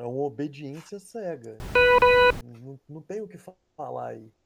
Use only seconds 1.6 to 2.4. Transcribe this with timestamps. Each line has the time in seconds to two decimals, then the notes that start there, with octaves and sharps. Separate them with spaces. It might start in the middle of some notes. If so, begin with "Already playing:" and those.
1.75 B4
2.02 B4